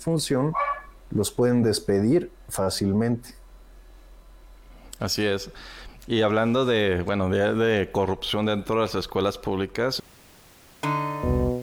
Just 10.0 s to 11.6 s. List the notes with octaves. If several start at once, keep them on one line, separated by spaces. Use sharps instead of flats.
D3 D#4
E1 C2 B2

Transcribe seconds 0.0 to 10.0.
función, los pueden despedir fácilmente. Así es. Y hablando de, bueno, de, corrupción dentro de las escuelas públicas,